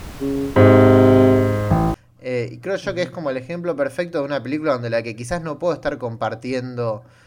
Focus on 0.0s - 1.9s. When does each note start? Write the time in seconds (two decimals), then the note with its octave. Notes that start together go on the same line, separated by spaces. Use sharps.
0.21 C#3
0.56 G#2 C3
1.71 A1